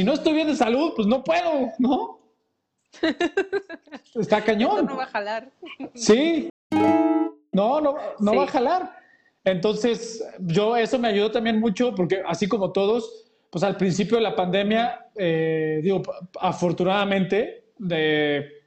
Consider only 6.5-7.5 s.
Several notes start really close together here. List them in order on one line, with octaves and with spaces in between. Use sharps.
D#4 G#5 A4 E5 E4